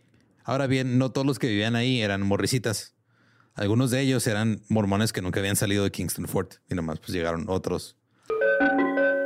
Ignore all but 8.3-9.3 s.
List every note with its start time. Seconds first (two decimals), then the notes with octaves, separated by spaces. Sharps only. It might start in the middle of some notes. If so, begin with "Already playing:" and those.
Already playing: A4
8.41 C#5
8.60 C#4
8.78 F#4
8.97 C#5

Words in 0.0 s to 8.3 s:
Ahora bien, no todos los que vivían ahí eran morrisitas. Algunos de ellos eran mormones que nunca habían salido de Kingston Fort y nomás pues llegaron otros.